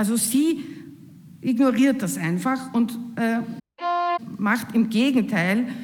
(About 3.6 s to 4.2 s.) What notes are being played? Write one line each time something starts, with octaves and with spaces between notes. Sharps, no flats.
F4